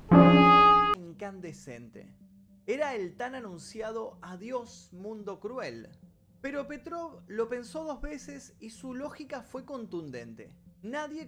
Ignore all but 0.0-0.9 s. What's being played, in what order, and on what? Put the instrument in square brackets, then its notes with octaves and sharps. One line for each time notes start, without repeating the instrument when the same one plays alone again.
[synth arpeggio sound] F3 C#4 D4 [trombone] G#4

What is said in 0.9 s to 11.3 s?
incandescente. Era el tan anunciado adiós mundo cruel. Pero Petrov lo pensó dos veces y su lógica fue contundente. Nadie